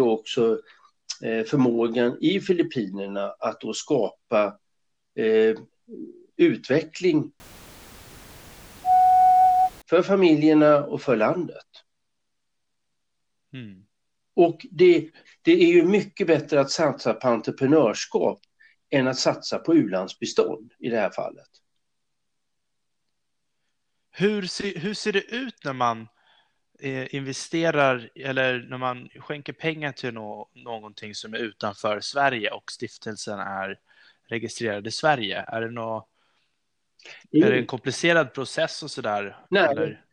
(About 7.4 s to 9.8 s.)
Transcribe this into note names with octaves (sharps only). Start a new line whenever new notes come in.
F#5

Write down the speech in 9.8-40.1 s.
för familjerna och för landet. Mm. Och det, det är ju mycket bättre att satsa på entreprenörskap än att satsa på ulandsbistånd i det här fallet. Hur, se, hur ser det ut när man eh, investerar eller när man skänker pengar till no, någonting som är utanför Sverige och stiftelsen är registrerad i Sverige? Är det, nå, mm. är det en komplicerad process och sådär? Nej, eller?